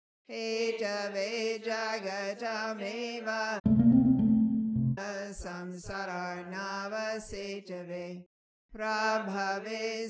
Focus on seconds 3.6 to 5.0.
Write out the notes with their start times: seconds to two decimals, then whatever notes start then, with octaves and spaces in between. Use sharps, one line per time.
3.66 D2 C3 A3
3.79 A#3
3.92 C4
4.05 C4
4.19 A3
4.76 C3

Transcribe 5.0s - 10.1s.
संसारनावसे च वे प्रभवे